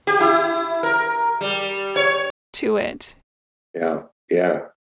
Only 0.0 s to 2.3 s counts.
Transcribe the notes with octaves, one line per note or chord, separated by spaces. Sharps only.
G4
E4
A#4
G3
C#5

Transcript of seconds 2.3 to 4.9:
to it. Yeah, yeah.